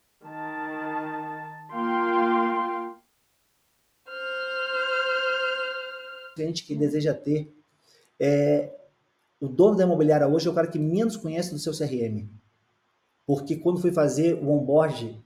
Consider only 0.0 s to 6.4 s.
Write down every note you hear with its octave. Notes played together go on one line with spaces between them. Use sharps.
D#3 A5
A#3 F4 F5 G5 C6
C5 F6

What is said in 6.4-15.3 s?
que a gente deseja ter. É, o dono da imobiliária hoje é o cara que menos conhece do seu CRM. Porque quando foi fazer o onboard